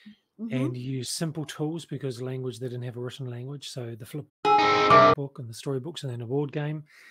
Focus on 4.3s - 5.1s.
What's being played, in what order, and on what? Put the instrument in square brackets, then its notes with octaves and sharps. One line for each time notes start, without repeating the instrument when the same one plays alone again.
[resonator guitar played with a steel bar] G#4 [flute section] E6
[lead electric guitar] C4 D#4
[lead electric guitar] C2 [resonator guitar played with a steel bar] G2 [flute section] A#4 E5 A5 [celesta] D6